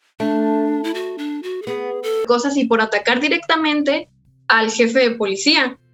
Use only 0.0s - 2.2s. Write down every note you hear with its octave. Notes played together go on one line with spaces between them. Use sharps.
A3 D4
E4
F#4
D4
F#4
A4
B3 G#4
A4